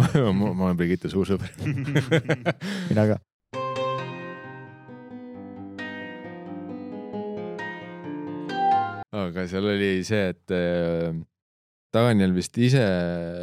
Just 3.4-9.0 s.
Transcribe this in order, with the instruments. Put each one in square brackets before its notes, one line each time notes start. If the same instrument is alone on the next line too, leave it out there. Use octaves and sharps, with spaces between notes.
[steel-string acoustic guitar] C3 [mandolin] C5
[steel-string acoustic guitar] C3 [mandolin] C5
[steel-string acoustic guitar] F3 [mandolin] D#4
[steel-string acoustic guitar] C3
C3
C3
B3
B3
G2
G2
[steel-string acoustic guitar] B3 [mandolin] D#4
[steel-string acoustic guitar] F3
F3
G2
B3
G#3
G#3
F3
[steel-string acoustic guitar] F3 [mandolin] D#4
[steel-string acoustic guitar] F3
D3
F3
[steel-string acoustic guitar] B3 [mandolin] G4
[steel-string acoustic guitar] G#2 [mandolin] F4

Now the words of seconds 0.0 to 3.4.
ma, ma, ma olen Brigitte suur sõber. mina ka.